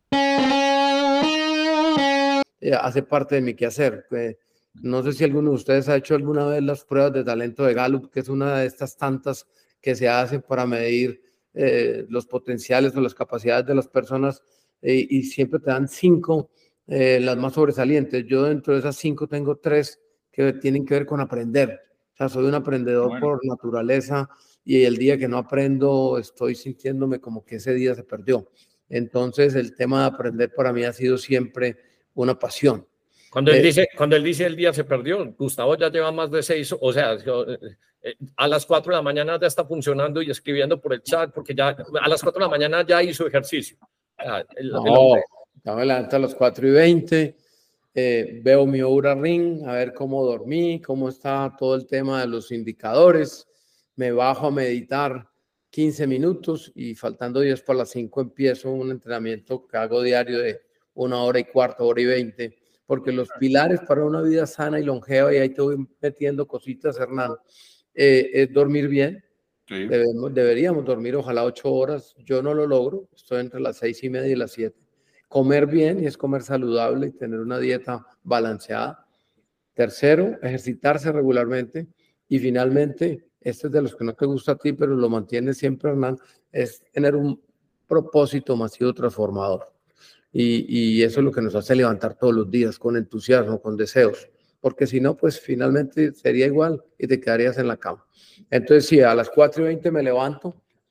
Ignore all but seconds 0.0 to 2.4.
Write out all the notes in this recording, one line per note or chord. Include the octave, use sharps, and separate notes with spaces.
C#4
C4
C#4
D#4
C#4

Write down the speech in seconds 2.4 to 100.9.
eh, hace parte de mi quehacer. Eh, no sé si alguno de ustedes ha hecho alguna vez las pruebas de talento de Gallup, que es una de estas tantas que se hacen para medir eh, los potenciales o las capacidades de las personas y siempre te dan cinco, las más sobresalientes. Yo dentro de esas cinco tengo tres que tienen que ver con aprender. O sea, soy un aprendedor por naturaleza y el día que no aprendo estoy sintiéndome como que ese día se perdió. Entonces el tema de aprender para mí ha sido siempre una pasión. Cuando él, eh, dice, cuando él dice el día se perdió, Gustavo ya lleva más de seis, o sea, eh, eh, a las cuatro de la mañana ya está funcionando y escribiendo por el chat, porque ya a las cuatro de la mañana ya hizo ejercicio. no, ya me levanto a las cuatro y veinte, veo mi Oura Ring, a ver cómo dormí, cómo está todo el tema de los indicadores, me bajo a meditar 15 minutos y faltando 10 para las 5 empiezo un entrenamiento que hago diario de una hora y cuarto, hora y veinte, porque los pilares para una vida sana y longeva, y ahí te voy metiendo cositas, Hernán, eh, es dormir bien. deberíamos dormir ojalá ocho horas. Yo no lo logro, estoy entre las seis y media y las siete. Comer bien y es comer saludable y tener una dieta balanceada. Tercero, ejercitarse regularmente. Y finalmente, este es de los que no te gusta a ti, pero lo mantiene siempre, Hernán, es tener un propósito masivo transformador. Y, eso es lo que nos hace levantar todos los días con entusiasmo, con deseos, porque si no, pues finalmente sería igual y te quedarías en la cama. Entonces, sí, a las 4 y 20 me levanto